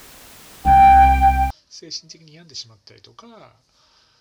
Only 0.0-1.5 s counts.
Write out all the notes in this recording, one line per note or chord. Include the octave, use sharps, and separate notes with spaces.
C2 E4 G5